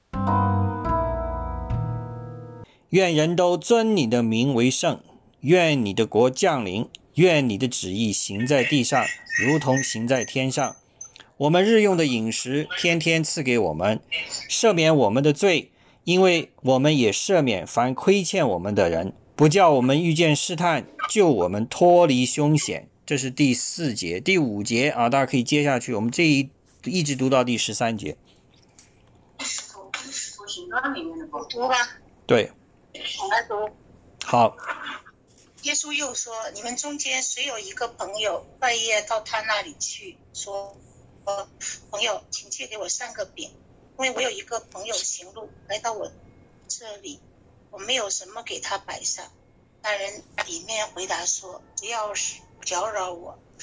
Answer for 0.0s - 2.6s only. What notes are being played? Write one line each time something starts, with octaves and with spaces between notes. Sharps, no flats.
G2 C4
A#3 B3 D#4
A#1 E2 E4
A#2 D#3